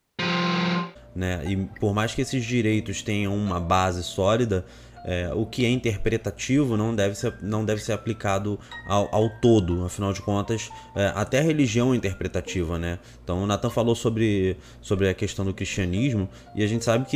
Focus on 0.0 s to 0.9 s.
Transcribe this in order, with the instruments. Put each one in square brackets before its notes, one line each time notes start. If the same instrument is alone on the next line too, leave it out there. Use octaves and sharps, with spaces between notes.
[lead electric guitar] F3 G3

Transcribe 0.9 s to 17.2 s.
né? E por mais que esses direitos tenham uma base sólida, é, o que é interpretativo não deve ser, não deve ser aplicado ao, ao todo, afinal de contas, é, até a religião é interpretativa, né? Então o Nathan falou sobre, sobre a questão do cristianismo e a gente sabe que